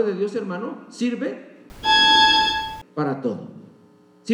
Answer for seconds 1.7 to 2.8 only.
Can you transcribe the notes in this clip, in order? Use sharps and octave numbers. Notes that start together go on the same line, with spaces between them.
A5 G#6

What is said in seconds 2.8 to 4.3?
para todo. Si